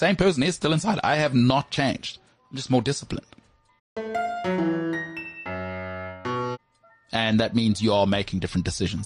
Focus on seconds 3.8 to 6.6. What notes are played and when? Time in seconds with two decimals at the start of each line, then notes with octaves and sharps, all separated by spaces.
3.97 A3
4.15 F5
4.44 F#3
4.58 E3
4.93 A#6
5.17 E7
5.46 F#2
6.25 B2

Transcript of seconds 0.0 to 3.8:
same person is still inside. I have not changed. I'm just more disciplined,